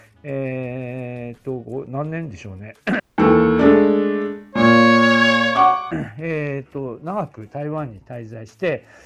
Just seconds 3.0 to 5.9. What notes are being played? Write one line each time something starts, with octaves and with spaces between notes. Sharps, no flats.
D#2 E3 A4
G#3 A3 D4
A#2 C#5
F#5 C#6 D6